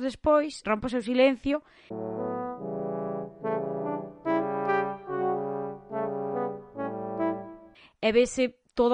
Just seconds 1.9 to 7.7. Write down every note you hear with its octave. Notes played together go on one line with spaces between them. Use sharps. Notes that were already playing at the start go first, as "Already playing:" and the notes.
Already playing: A2 F#3
B3
C#3 E3 G3
C#3 E3 G3 A3
D4
C#3 G3 E4
G4
C#3 G3 F#4
C#3 G3 A3
B3
A2 G3 C#4
E4